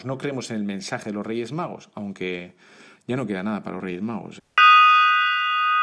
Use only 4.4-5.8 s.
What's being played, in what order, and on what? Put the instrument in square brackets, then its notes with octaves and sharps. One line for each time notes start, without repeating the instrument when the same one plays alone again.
[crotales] D#6 F#6 G6 B6 D#7 F7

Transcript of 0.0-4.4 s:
No creemos en el mensaje de los Reyes Magos, aunque ya no queda nada para los Reyes Magos.